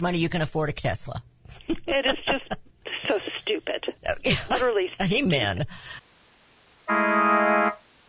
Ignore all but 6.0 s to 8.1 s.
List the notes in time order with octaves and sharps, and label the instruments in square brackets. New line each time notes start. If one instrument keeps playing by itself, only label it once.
[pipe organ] G#3 A3 E4 G#4 D#5 F5